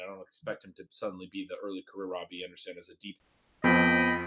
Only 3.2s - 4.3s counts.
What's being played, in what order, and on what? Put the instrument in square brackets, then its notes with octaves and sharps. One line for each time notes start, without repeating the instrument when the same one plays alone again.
[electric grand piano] F2 F3 [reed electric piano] B3 [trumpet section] D#5 G5 B5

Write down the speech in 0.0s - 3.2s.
I don't expect him to suddenly be the early career Robbie Anderson as a deep